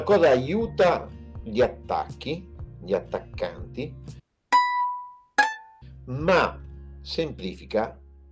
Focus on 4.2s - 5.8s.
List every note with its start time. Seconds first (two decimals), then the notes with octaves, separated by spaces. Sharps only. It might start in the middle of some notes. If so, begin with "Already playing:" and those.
4.52 B5
5.38 G#5
5.43 A5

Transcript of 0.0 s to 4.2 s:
cosa aiuta gli attacchi, gli attaccanti,